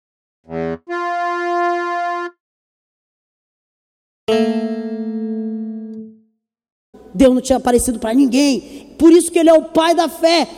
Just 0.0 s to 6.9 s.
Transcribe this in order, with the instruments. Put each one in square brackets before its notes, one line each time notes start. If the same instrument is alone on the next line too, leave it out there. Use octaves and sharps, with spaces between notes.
[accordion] E2
F4
[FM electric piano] A3 [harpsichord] A#3 E5